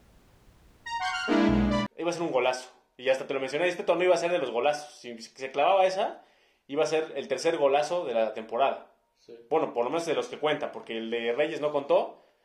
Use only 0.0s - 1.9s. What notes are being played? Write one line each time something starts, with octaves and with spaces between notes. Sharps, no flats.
A#5
F#5 C6 C#6 G6
F6 F#6
G#3 A#3 D4 E4
B1 G#3
D5 B5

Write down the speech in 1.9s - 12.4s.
Iba a ser un golazo. Y hasta te lo mencioné, este torneo iba a ser de los golazos. Si se clavaba esa, iba a ser el tercer golazo de la temporada. Bueno, por lo menos de los que cuentan, porque el de Reyes no contó,